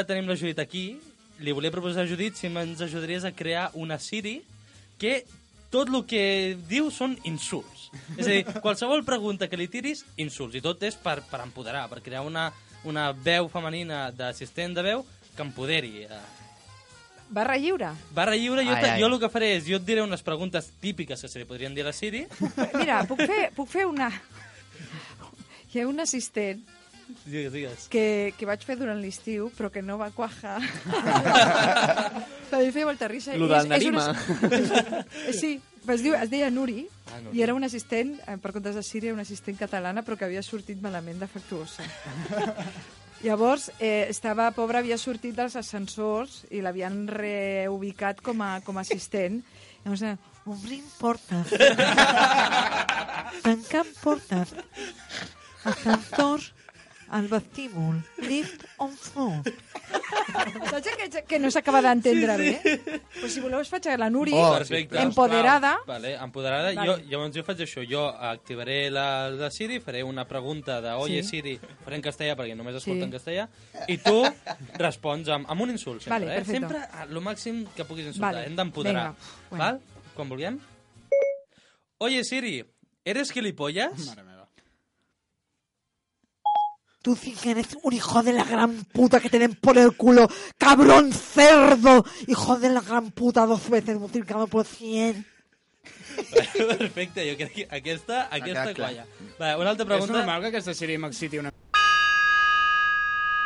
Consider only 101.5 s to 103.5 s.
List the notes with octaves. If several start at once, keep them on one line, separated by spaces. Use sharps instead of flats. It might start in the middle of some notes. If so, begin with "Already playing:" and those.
D#6 G#6 D#7 F#7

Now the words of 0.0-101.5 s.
tenim la Judit aquí, li volia proposar a Judit si ens ajudaries a crear una Siri que tot el que diu són insults. És a dir, qualsevol pregunta que li tiris, insults. I tot és per, per empoderar, per crear una, una veu femenina d'assistent de veu que empoderi. eh, Barra lliure. Barra lliure, jo, Ai, ai. jo el que faré és, jo et diré unes preguntes típiques que se li podrien dir a la Siri. Mira, puc fer, puc fer una... Hi ha un assistent Digues, digues. que, que vaig fer durant l'estiu, però que no va. Però em feia molta risa. Lo és- del és Narima. una- Eh, Sí, es, diu, es deia Nuri, Ah, Nuri. i era un assistent, eh, per comptes de Síria, una assistent catalana, però que havia sortit malament defectuosa. Llavors, eh, estava pobra, havia sortit dels ascensors i l'havien reubicat com a, com a assistent. Llavors, obrim portes. Tancant portes. Ascensor al vestíbul. Lift on floor. Saps que, que no s'acaba d'entendre Sí, bé? Però si voleu us faig a la Nuri, Oh, Perfecte. empoderada. Vale, empoderada. Vale. Jo, llavors jo faig això. Jo activaré la, la Siri, faré una pregunta de Oye Sí. Siri, faré en castellà perquè només escolta Sí. en castellà, i tu respons amb, amb un insult, sempre. Vale, eh? perfecto. Sempre a lo màxim que puguis insultar. Vale, Hem d'empoderar. bueno. Val? Quan vulguem. Oye Siri, ¿eres gilipollas? Mare meva. Tú sí que eres un hijo de la gran puta que te den por el culo, cabrón cerdo, hijo de la gran puta dos veces, multiplicado por cien. Perfecte, jo crec que aquesta, aquesta clar. qualla. Vale, una altra És pregunta. normal que aquesta sèrie m'exciti una